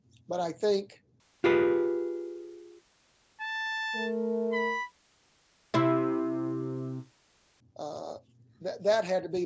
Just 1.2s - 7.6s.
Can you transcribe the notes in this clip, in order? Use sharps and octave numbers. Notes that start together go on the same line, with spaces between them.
F4 G4 G#4 B4
A5
A3 A#4
B5
C3 E4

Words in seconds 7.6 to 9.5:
uh, that that had to be.